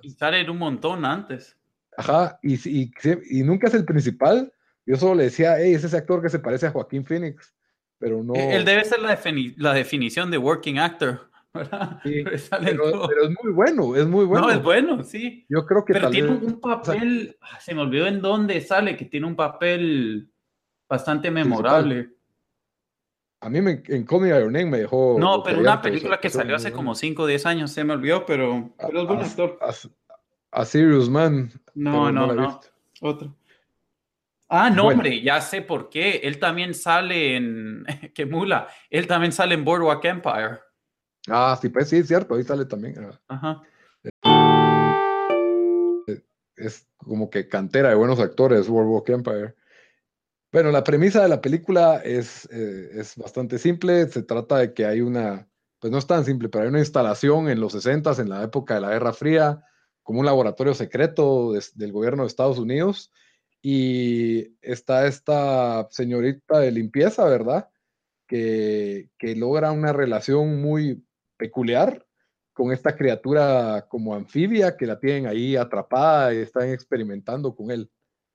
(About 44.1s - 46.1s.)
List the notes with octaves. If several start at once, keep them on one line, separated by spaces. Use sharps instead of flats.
A#2 D#3 F#4 G4 A4
F4 D5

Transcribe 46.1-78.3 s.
Es como que cantera de buenos actores, World War Empire. Bueno, la premisa de la película es, eh, es bastante simple. Se trata de que hay una, pues no es tan simple, pero hay una instalación en los 60 en la época de la Guerra Fría, como un laboratorio secreto del gobierno de Estados Unidos. Y está esta señorita de limpieza, ¿verdad? Que, que logra una relación muy peculiar con esta criatura como anfibia que la tienen ahí atrapada y están experimentando con él.